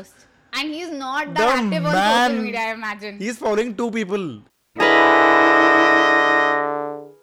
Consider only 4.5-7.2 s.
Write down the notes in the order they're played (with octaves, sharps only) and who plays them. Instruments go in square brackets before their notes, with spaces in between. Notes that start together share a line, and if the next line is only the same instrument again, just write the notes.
[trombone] D3 [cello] E4 [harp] G#4 A#4 B4 [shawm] D#5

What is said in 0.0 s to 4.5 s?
post. and he's not that the active man, on social media. I imagine he's following two people